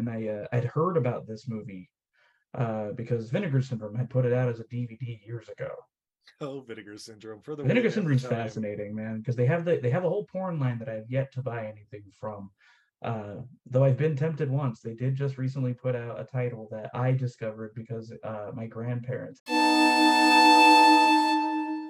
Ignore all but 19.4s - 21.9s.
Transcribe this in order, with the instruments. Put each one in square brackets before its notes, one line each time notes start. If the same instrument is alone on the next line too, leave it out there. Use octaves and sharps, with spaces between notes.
[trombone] B3 [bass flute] D#4 [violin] A5